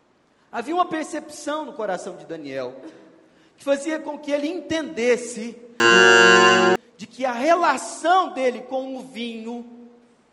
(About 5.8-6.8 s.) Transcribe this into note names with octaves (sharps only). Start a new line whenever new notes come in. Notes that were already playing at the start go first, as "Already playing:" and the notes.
Already playing: A#2
F#3